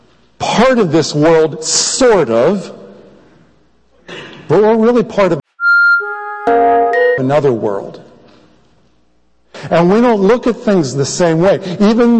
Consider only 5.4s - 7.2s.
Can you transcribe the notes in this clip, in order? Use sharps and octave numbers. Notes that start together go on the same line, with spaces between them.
F6
G#4
C#4 A#4 F5
B4 A#6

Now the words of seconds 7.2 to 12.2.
another world. And we don't look at things the same way. Even